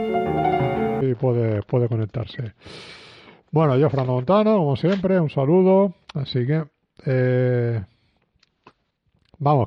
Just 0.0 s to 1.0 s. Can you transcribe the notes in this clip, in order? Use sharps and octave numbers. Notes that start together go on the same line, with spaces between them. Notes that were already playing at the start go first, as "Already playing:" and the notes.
Already playing: A3 F5
F#3
F5
D#2
F5
F#3 F#5
F5
C#3
A3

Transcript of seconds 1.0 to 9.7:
y puede, puede conectarse. Bueno, yo, Fernando Montano, como siempre, un saludo. Así que, eh, vamos,